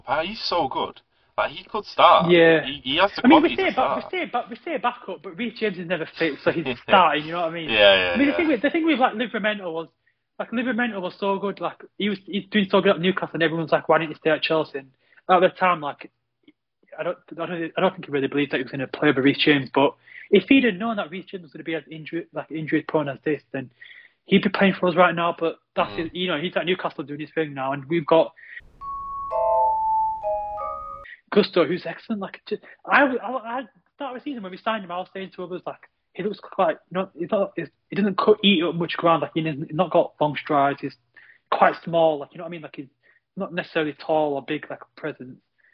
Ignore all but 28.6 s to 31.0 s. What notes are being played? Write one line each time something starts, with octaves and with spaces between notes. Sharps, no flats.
C#6
C5 D#5 E5 A5 C6
A5
D#5 G#5
C#5 D6 D#6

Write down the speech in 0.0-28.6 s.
Uh, He's so good. Like he could start. Yeah. He, he has the I mean, we say to back, we say back, we say backup, but Reece James is never fit, so he's starting. You know what I mean? Yeah, yeah, I mean, yeah. the thing with the thing with like Livramento was like Livramento was so good. Like he was he's doing so good at Newcastle, and everyone's like, why didn't he stay at Chelsea? And at the time, like I don't I don't I don't think he really believed that he was going to play over Reece James. But if he'd have known that Reece James was going to be as injury like injury prone as this, then he'd be playing for us right now. But that's Mm. his, you know he's at Newcastle doing his thing now, and we've got